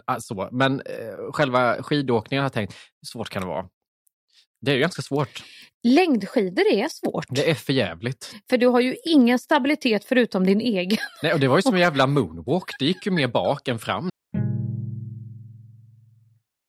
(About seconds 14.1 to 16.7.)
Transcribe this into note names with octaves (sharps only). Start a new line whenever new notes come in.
A2 C3 F3 G#3